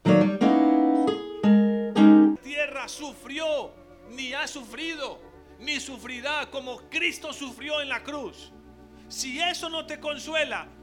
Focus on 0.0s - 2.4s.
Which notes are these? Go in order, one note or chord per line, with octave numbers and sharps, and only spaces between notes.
D#3 F#3 A#3 A4 C#5 D5
G3
A#3 B3 C#4 D#4 E4
G#4
G#3 A#4
G#3 C#4 D#4 G4 G#4 A#4